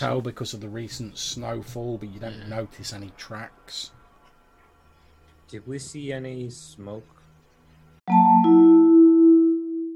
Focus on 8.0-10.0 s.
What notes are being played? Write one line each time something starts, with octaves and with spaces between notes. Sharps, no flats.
F#3 A#3 A5
E4